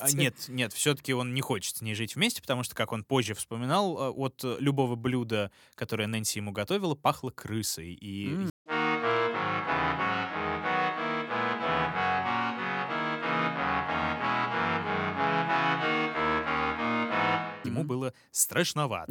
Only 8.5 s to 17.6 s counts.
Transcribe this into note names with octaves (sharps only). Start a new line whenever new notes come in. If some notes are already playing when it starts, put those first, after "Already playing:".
D#3 A#3 D#4 F#4
A#2 A#3 E4
G#2 D#3 F#3
D#2 C#3 E3 B3
G#2 F#3 C#4 F#4
E2 D#3 G#3
D#3 F#3 B3 F#4
D#3 A#3 E4
A#2 G#3 B3 E4
D#2 C#3 E3 B3 E4
F#2 C#3 F#3 C#4 F#4
A#2 A#3 C#4 F#4
C#3 F#3 B3
D#3 A#3 E4
C#3 E3 A#3 D#4
D#2 C#3 F#3
E2 D#3 A#3 C#4
B2 G#3 C#4 E4
F#2 E3 A#3
F#2 D#3 G#3
C#3 E3 G#3
C#3 E3 B3 F#4
D#3 A#3 D#4 F#4
D#2 D#3 A#3 E4
D#2 D#3 A#3 C#4
A#2 A#3 D#4
G#2 E3 B3 D#4 F#4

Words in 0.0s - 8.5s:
А, Нет, нет, все-таки он не хочет с ней жить вместе, потому потому что, как он позже вспоминал, э, от любого блюда, которое Нэнси ему готовила, пахло крысой, и М.